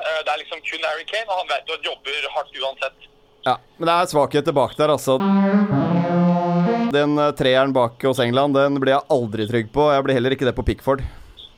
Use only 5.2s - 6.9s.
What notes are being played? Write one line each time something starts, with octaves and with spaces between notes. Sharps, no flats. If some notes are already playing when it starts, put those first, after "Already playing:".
Already playing: G3
G#3
C#3
E3
F3
A#3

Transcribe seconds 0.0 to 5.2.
Eh, Det er liksom kun Harry Kane, og han vet jo at jobber hardt uansett. Ja, Men det er svakheter bak der, altså.